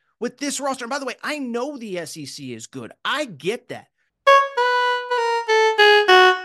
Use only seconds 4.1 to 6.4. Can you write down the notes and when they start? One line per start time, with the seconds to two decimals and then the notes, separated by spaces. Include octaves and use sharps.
4.27 C#5
4.57 B4
5.10 B4
5.18 A#4
5.48 A4
5.78 G#4
6.08 F#4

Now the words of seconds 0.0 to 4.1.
with this roster. And by the way, I know the SEC is good. I get that.